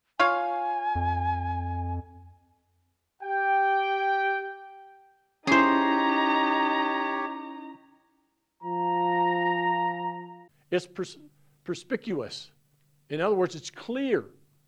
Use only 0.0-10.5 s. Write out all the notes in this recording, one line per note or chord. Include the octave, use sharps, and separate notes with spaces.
F4 C#5 F5 G#5
F2
G4 G5
C#4 D#4 E4 G4 G#4 C5 C#5 A#5
F3 A#5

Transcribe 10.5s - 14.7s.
it's pers- perspicuous. In other words, it's clear.